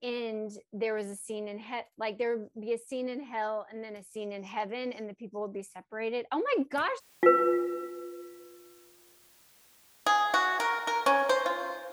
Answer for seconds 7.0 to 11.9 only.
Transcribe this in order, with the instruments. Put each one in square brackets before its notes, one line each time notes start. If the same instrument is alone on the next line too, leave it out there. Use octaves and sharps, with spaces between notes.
[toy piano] F4 B4
[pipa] G#4
F#4
A#4
A#4
C#4
C5
F4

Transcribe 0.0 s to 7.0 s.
end there was a scene in hell like there would be a scene in hell and then a scene in heaven and the people would be separated oh my gosh